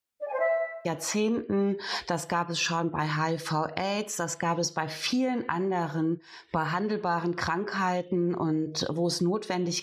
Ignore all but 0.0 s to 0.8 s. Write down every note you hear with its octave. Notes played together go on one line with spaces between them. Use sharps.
D5
G#5
C5
E5